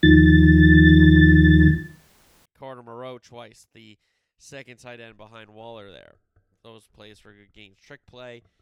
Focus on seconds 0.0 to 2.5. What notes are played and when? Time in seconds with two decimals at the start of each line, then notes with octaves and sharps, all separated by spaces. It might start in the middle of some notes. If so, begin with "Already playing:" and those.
0.03 D#2 D#3 F3 A6